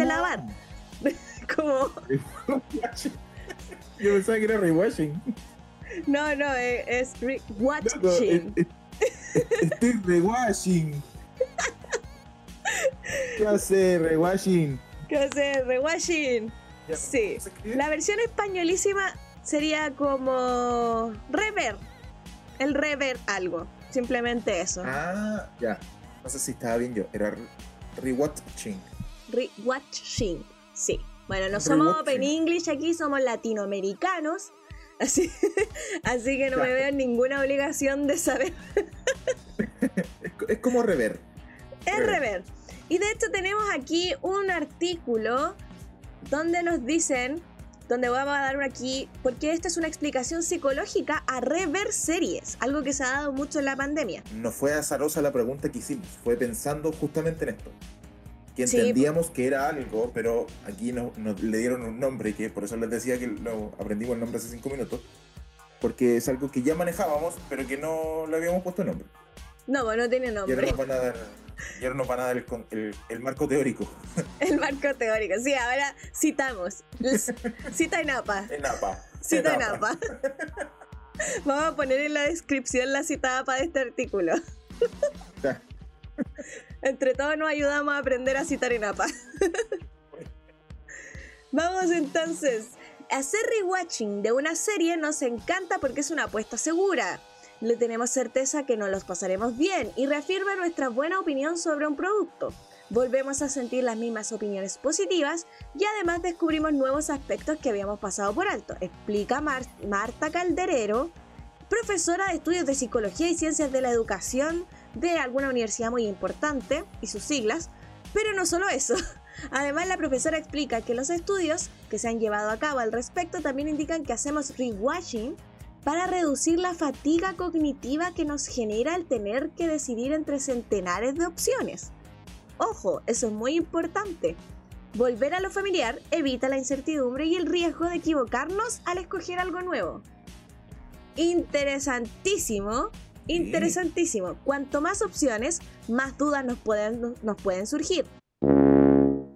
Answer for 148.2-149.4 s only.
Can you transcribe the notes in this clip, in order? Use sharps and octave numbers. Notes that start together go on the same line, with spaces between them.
C#2